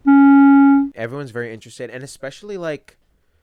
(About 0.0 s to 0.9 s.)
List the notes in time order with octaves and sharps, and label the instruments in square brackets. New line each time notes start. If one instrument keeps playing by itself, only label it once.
[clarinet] C#4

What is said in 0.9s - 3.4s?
Everyone's very interested, and especially like,